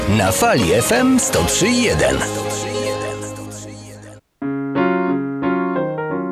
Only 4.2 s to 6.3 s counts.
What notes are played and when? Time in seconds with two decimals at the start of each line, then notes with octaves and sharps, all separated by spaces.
4.42 C#3
4.75 F#3 C#4 F4
5.08 C#3
5.42 F#3 C#4 F4
5.75 D#3 C5
5.98 A#4
6.10 F#3 C#4 F4